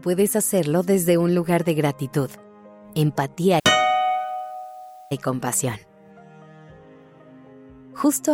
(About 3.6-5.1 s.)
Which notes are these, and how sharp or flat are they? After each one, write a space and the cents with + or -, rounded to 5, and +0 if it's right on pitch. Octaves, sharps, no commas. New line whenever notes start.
D#5 +0 F#5 +10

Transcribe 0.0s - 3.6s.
puedes hacerlo desde un lugar de gratitud, empatía